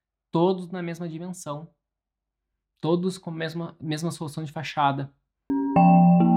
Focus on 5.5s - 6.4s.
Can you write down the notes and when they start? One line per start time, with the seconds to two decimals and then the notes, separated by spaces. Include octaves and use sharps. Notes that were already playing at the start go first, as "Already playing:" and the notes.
Already playing: C#4
5.76 F3 G5
6.20 A#3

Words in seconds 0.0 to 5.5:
todos na mesma dimensão, todos com a mesma, mesma solução de fachada.